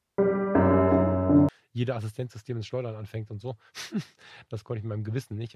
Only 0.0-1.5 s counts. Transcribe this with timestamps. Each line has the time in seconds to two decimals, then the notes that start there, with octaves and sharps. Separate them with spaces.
0.18 G3
0.55 F#2
0.92 F#2
1.29 D3